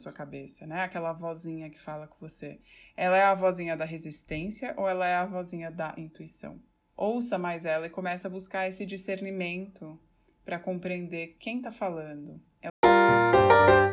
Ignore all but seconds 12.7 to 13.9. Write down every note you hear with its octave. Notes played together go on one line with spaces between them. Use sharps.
G3 F4 A#4
A#2
G2 G4 C5
A#4 D5
G2
G4 C5